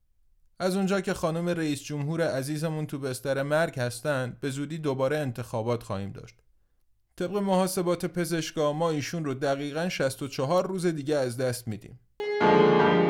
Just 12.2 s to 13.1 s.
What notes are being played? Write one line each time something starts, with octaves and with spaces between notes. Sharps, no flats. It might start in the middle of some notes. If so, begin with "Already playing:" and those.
Already playing: G#4
D#2 D3 F3 G#3
G2 F3 G#3 G4